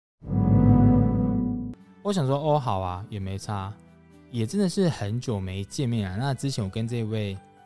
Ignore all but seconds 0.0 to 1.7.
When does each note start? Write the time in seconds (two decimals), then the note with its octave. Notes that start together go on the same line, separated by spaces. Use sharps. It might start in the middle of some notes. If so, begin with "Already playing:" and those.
0.25 A1 G#2 D3 F#3 B3